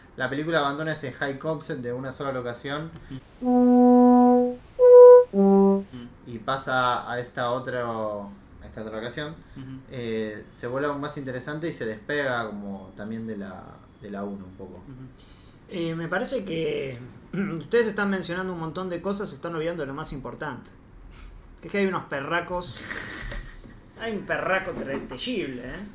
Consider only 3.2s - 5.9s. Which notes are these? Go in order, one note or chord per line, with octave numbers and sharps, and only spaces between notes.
B3
B4
G3